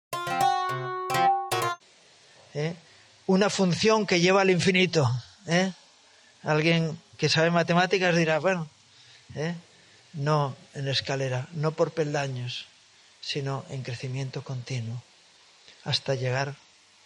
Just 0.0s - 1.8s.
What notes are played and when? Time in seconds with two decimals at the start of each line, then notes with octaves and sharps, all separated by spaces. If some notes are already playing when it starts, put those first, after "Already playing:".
0.13 F4
0.27 F3 C4
0.41 F#4
0.69 C3
1.10 F3 C4
1.52 A#2 F#4
1.62 F4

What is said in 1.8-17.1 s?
¿Eh? Una función que lleva al infinito. ¿eh? Alguien que sabe matemáticas dirá, bueno, ¿eh? no en escalera, no por peldaños, sino en crecimiento continuo, hasta llegar